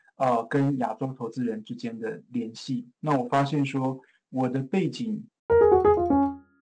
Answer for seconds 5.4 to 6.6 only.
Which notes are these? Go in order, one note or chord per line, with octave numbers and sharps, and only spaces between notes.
A#4
G#4
F#4
G#4
F4
C#4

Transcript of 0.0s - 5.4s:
呃跟亚洲投资人之间的联系。那我发现说，我的背景，